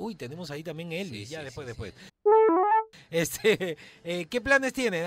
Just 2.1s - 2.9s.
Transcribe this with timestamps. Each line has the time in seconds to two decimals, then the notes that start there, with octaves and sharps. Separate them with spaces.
2.25 G#4
2.32 A4
2.49 E4
2.56 F#4
2.63 G#4
2.71 A4